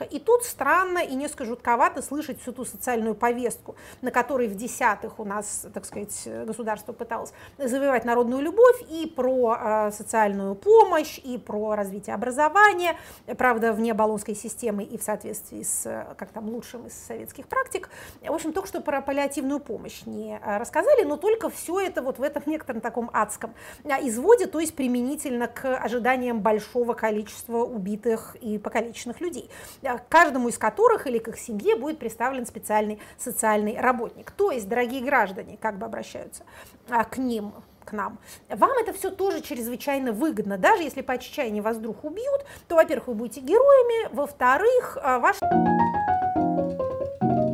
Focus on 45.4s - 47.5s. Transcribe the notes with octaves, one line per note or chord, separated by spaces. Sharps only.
F5
F3 A#3 D#4 F#5
G#5
A#5
G#5
F#5
F#5
F3 C4 D#4 F5
C#5
C5
C5
C#5
C3 F#3 A#3 D#4 F#5
F5
D#5